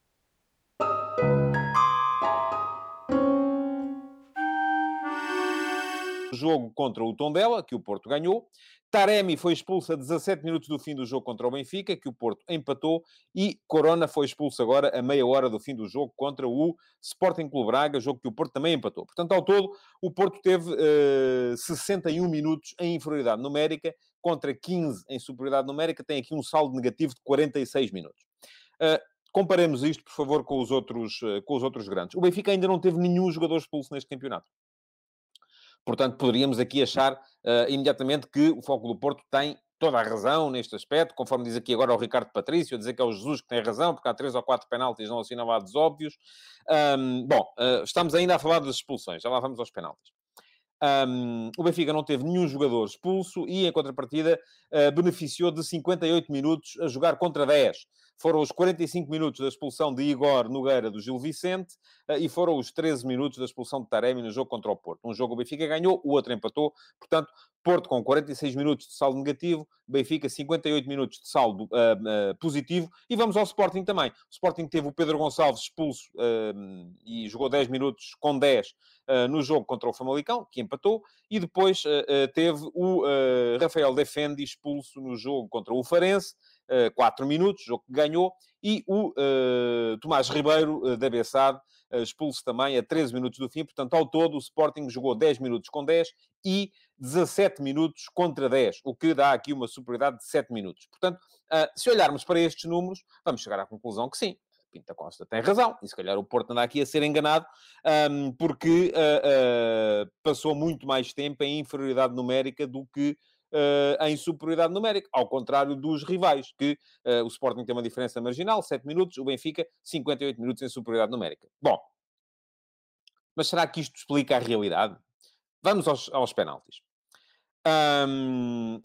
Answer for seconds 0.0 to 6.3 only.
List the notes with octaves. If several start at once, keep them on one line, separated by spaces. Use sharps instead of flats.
D#5 D#6 E6
C#2 B4
A#5 G#6
C6 D6 D#6
E5 G#5 A#5
D#6
C4 C#4
D#4 G5
D4 F#4 G6 E7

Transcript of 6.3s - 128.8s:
jogo contra o Tondela, que o Porto ganhou. Taremi foi expulso a 17 minutos do fim do jogo contra o Benfica, que o Porto empatou. E Corona foi expulso agora a meia hora do fim do jogo contra o Sporting Clube Braga, jogo que o Porto também empatou. Portanto, ao todo, o Porto teve uh, eh, 61 minutos em inferioridade numérica contra 15 em superioridade numérica. Tem aqui um saldo negativo de 46 minutos. Uh, Comparemos isto, por favor, com os, outros, eh, com os outros grandes. O Benfica ainda não teve nenhum jogador expulso neste campeonato. Portanto, poderíamos aqui achar uh, imediatamente que o Foco do Porto tem toda a razão neste aspecto, conforme diz aqui agora o Ricardo Patrício, a dizer que é o Jesus que tem razão, porque há três ou quatro penaltis não assinalados óbvios. Um, bom, uh, estamos ainda a falar das expulsões, já lá vamos aos penaltis. Um, o Benfica não teve nenhum jogador expulso e, em contrapartida, uh, beneficiou de 58 minutos a jogar contra 10 foram os 45 minutos da expulsão de Igor Nogueira do Gil Vicente eh, e foram os 13 minutos da expulsão de Taremi no jogo contra o Porto. Um jogo o Benfica ganhou, o outro empatou. Portanto, Porto com 46 minutos de saldo negativo, Benfica 58 minutos de saldo uh, uh, positivo. E vamos ao Sporting também. O Sporting teve o Pedro Gonçalves expulso uh, e jogou 10 minutos com 10 no jogo contra o Famalicão, que empatou. E depois teve o Rafael Defendi expulso no jogo contra o Farense. 4 minutos, jogo que ganhou, e o uh, Tomás Ribeiro, uh, da Bessade, uh, expulso também a 13 minutos do fim. Portanto, ao todo, o Sporting jogou 10 minutos com 10 e 17 minutos contra 10, o que dá aqui uma superioridade de 7 minutos. Portanto, uh, se olharmos para estes números, vamos chegar à conclusão que sim, Pinta Costa tem razão, e se calhar o Porto anda aqui a ser enganado, um, porque uh, uh, passou muito mais tempo em inferioridade numérica do que uh, em superioridade numérica, ao contrário dos rivais, que uh, o Sporting tem uma diferença marginal, 7 minutos, o Benfica 58 minutos em superioridade numérica. Bom, mas será que isto explica a realidade? Vamos aos, aos penaltis. Um,